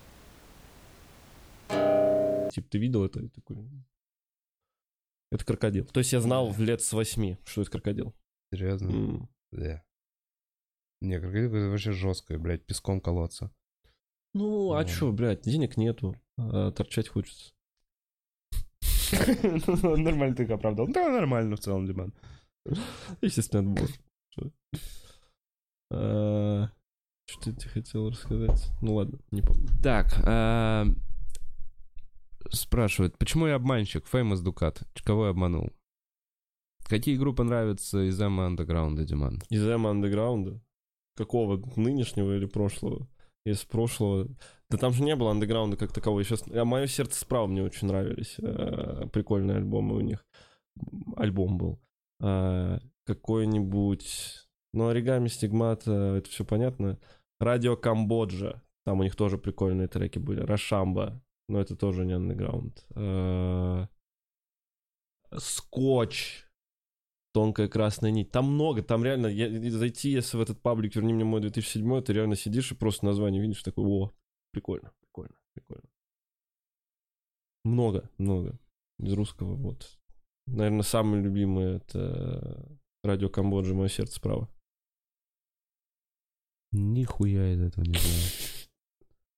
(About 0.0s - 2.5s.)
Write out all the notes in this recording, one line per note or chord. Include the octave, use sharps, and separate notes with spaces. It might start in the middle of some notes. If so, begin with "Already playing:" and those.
G2 C3 G#3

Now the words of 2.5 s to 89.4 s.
Типа, ты видел это? И такой... Это крокодил. То есть я знал в лет с восьми, что это крокодил. Серьезно? М. Да. Не, крокодил это вообще жесткое, блядь, песком колоться. Ну, а Ну. чё, блядь, денег нету, а торчать хочется. Нормально ты их оправдал. Да, нормально в целом, Диман. Естественно. Что? А, Что я тебе хотел рассказать? Ну ладно, не помню. Так, а, спрашивают, почему я обманщик? Famous Ducat. Кого я обманул? Какие группы нравятся из Эма Андеграунда, Диман? Из Эма андеграунда? Какого? Нынешнего или прошлого? Из прошлого. Да там же не было андеграунда как такового. Сейчас... А мое сердце справа мне очень нравились. э, Прикольные альбомы у них. Альбом был. А, Какой-нибудь... Ну, оригами, стигмата, это все понятно. Радио Камбоджа. Там у них тоже прикольные треки были. Рашамба. Но это тоже не андеграунд. А, Скотч. Тонкая красная нить. Там много, там реально, я- зайти, если в этот паблик «Верни мне мой 2007», ты реально сидишь и просто название видишь, такой, о, прикольно, прикольно, прикольно. Много, много. Из русского, вот. Наверное, самый любимый это радио Камбоджа «Мое сердце справа». Нихуя из этого не знаю.